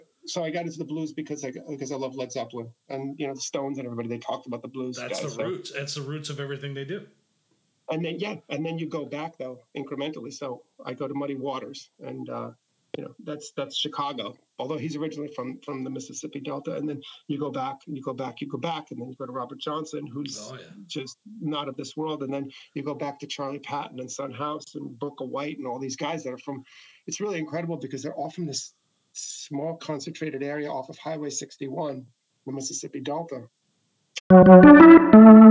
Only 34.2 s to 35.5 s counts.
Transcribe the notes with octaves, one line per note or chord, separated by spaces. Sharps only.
F#3
F#3
D4
E4
A3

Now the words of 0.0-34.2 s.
so I got into the blues because I because I love Led Zeppelin and you know the Stones and everybody. They talked about the blues. That's guys, the roots. That's the roots of everything they do. And then yeah, and then you go back though incrementally. So I go to Muddy Waters, and uh, you know that's that's Chicago. Although he's originally from from the Mississippi Delta, and then you go back and you go back, you go back, and then you go to Robert Johnson, who's oh, yeah. just not of this world, and then you go back to Charlie Patton and Son House and Booker White and all these guys that are from. It's really incredible because they're all from this small concentrated area off of Highway 61, the Mississippi Delta.